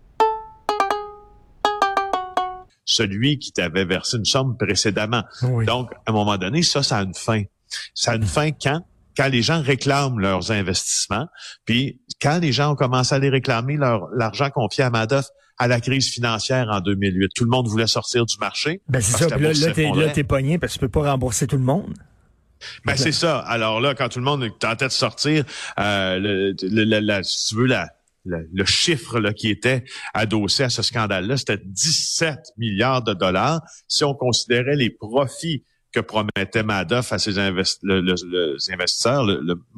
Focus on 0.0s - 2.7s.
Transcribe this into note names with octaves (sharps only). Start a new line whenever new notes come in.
A4
G#4
G4
G#4
G#4
G4
G4
F#4
F#4